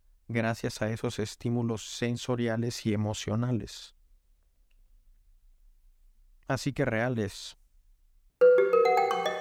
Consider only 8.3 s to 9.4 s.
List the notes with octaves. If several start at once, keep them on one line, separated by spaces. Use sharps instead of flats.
B4
G4
A#4
F#5
G5
C#6
D#5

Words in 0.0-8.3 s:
gracias a esos estímulos sensoriales y emocionales así que reales.